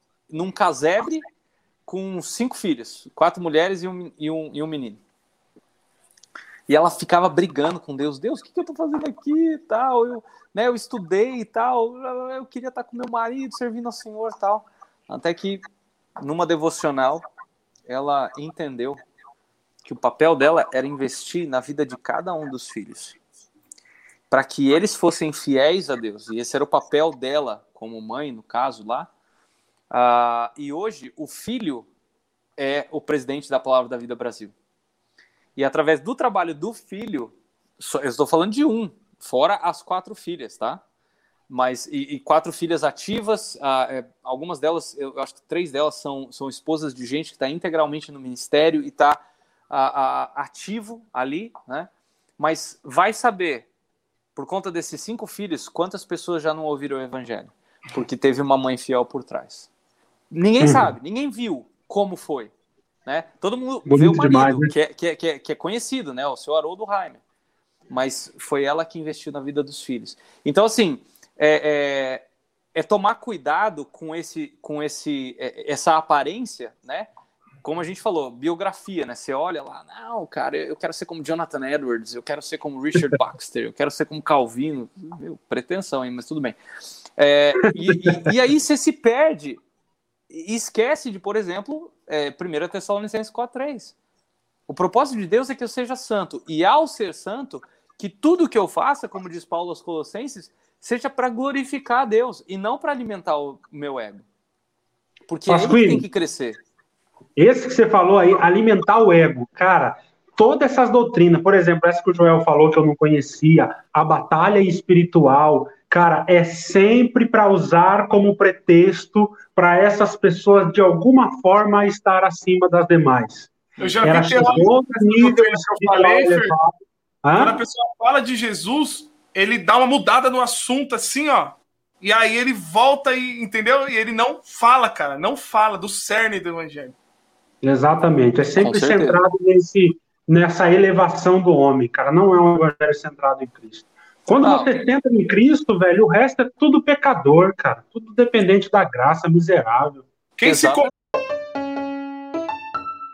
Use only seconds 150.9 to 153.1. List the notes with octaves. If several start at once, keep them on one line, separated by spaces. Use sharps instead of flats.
C5
D5
C#4
C#4
E4
A5
E6